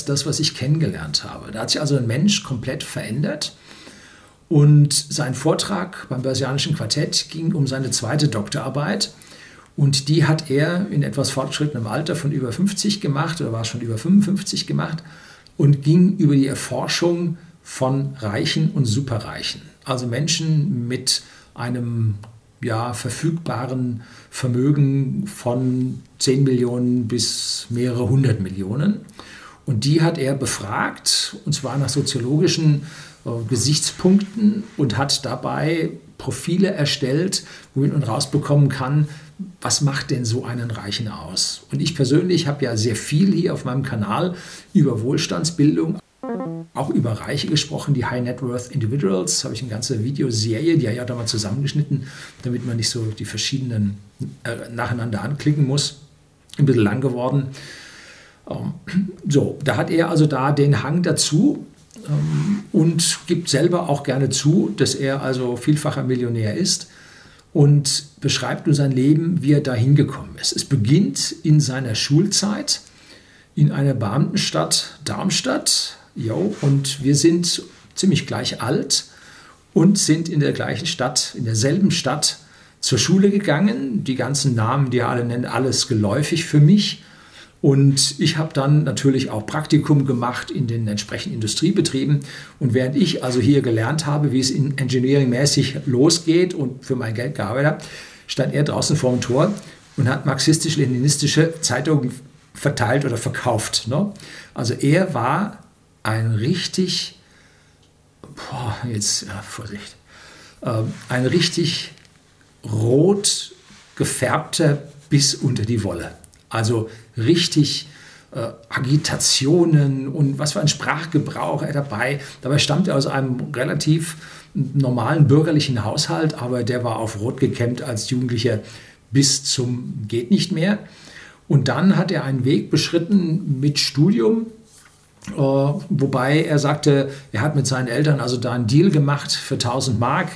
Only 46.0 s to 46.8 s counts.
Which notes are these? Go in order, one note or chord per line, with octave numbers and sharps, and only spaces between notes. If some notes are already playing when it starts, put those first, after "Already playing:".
C4
A#3
F#3
C4
E3